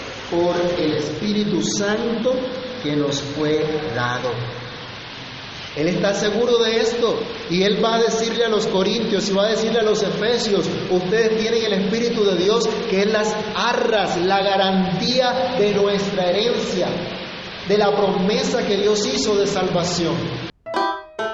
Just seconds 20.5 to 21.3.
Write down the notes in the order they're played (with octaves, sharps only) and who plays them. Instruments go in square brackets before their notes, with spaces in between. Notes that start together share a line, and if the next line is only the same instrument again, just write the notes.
[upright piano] E5
[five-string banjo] E4 G4 [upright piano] D#5
[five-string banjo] A3 [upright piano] A4